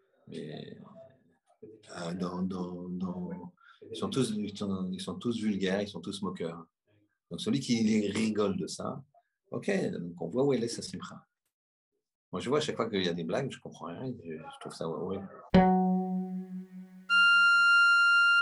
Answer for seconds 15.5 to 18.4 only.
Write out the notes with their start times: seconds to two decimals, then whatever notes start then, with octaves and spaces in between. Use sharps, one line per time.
15.54 F#3
17.10 F6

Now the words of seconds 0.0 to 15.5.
Mais euh, dans, dans, ils, sont tous, ils sont tous vulgaires, ils sont tous moqueurs. Donc celui qui rigole de ça, Ok, donc on voit où elle est sa simcha. Moi, je vois à chaque fois qu'il y a des blagues, je comprends rien. Je, trouve ça, ouais,